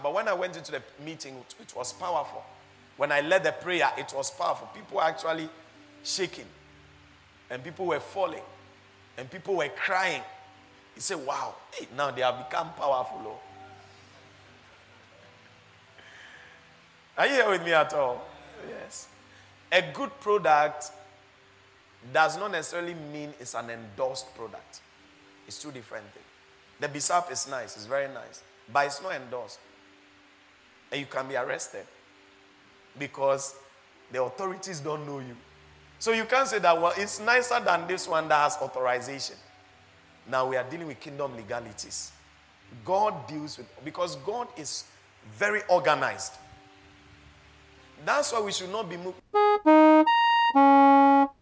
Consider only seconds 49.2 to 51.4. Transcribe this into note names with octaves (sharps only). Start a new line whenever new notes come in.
G#4
D#4
A#5
C#4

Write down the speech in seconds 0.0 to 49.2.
But when I went into the meeting, it was powerful. When I led the prayer, it was powerful. People were actually shaking, and people were falling, and people were crying. He said, Wow, hey, now they have become powerful. Oh. Are you here with me at all? Yes. A good product does not necessarily mean it's an endorsed product. It's two different things. The bisap is nice, it's very nice, but it's not endorsed. And you can be arrested because the authorities don't know you. So you can't say that, well, it's nicer than this one that has authorization. Now we are dealing with kingdom legalities. God deals with, because God is very organized. That's why we should not be moved.